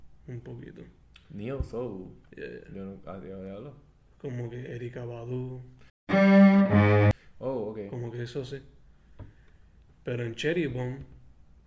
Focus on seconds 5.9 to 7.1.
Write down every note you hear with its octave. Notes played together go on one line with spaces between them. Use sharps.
G3
G#2